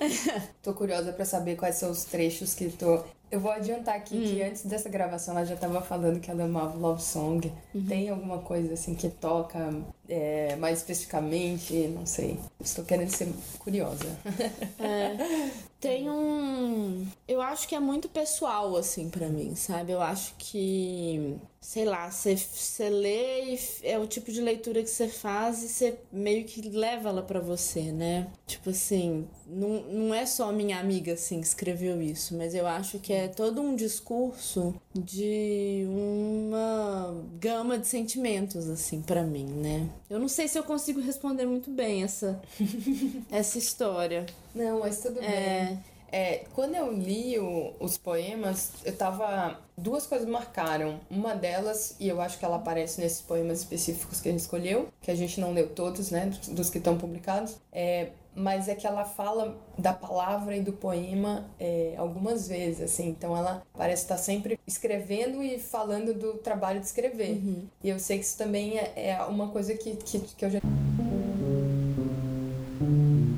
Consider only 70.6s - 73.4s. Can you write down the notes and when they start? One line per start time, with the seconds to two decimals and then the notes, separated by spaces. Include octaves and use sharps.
70.64 C#2
70.99 A#3
71.11 G3
71.41 C#3
71.97 C3
72.81 D3
73.15 A#2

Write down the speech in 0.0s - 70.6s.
tô curiosa para saber quais são os trechos que tô eu vou adiantar aqui hum. que antes dessa gravação ela já tava falando que ela amava Love Song. Uhum. Tem alguma coisa assim que toca é, mais especificamente? Não sei. Estou querendo ser curiosa. É, tem um. Eu acho que é muito pessoal, assim, para mim, sabe? Eu acho que sei lá, você, lê e é o tipo de leitura que você faz e você meio que leva ela para você, né? Tipo assim, não, não é só minha amiga assim que escreveu isso, mas eu acho que é todo um discurso de uma gama de sentimentos assim para mim, né? Eu não sei se eu consigo responder muito bem essa essa história. Não, mas tudo é... bem. É, quando eu li o, os poemas, eu tava. Duas coisas marcaram. Uma delas, e eu acho que ela aparece nesses poemas específicos que a gente escolheu, que a gente não leu todos, né, dos, dos que estão publicados, é mas é que ela fala da palavra e do poema é, algumas vezes, assim. Então ela parece estar sempre escrevendo e falando do trabalho de escrever. Uhum. E eu sei que isso também é, é uma coisa que, que, que, eu já